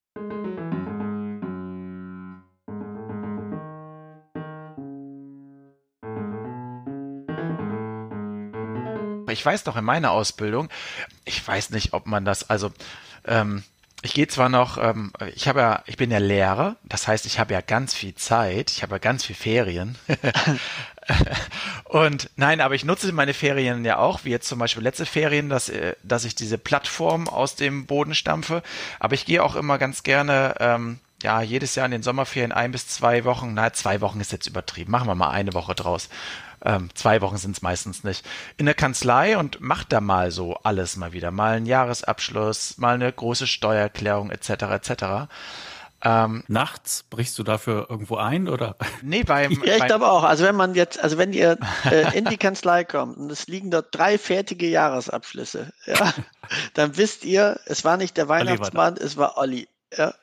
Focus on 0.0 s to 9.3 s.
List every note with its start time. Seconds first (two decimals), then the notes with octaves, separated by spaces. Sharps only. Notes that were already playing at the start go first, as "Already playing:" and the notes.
0.16 G#3
0.30 G#3
0.44 F#3
0.57 E3
0.72 F#2
0.87 G#2
1.00 G#2
1.42 F#2
2.68 G#2
2.81 G#2
2.95 A2
3.09 G#2
3.23 G#2
3.37 G#2
3.52 D#3
4.35 D#3
4.77 C#3
6.03 A2
6.16 G#2
6.31 A2
6.44 B2
6.86 C#3
7.28 D#3
7.38 E3
7.49 D#3
7.59 G#2
7.70 A2
8.11 G#2
8.53 A2
8.64 A2
8.75 B2
8.85 A3
8.96 G#3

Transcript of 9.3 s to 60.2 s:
Ich weiß doch in meiner Ausbildung, ich weiß nicht, ob man das, also ähm, ich gehe zwar noch, ähm, ich habe ja, ich bin ja Lehrer, das heißt, ich habe ja ganz viel Zeit, ich habe ja ganz viel Ferien. und nein, aber ich nutze meine Ferien ja auch, wie jetzt zum Beispiel letzte Ferien, dass, äh, dass ich diese Plattform aus dem Boden stampfe. Aber ich gehe auch immer ganz gerne, ähm, ja, jedes Jahr in den Sommerferien ein bis zwei Wochen, na, zwei Wochen ist jetzt übertrieben, machen wir mal eine Woche draus ähm, zwei Wochen sind es meistens nicht, in der Kanzlei und macht da mal so alles mal wieder. Mal einen Jahresabschluss, mal eine große Steuererklärung etc. etc. Ähm, Nachts brichst du dafür irgendwo ein oder? Nee, beim. Ja, ich glaube auch. Also wenn man jetzt, also wenn ihr äh, in die Kanzlei kommt und es liegen dort drei fertige Jahresabschlüsse, ja, dann wisst ihr, es war nicht der Weihnachtsmann, es war Olli. Ja.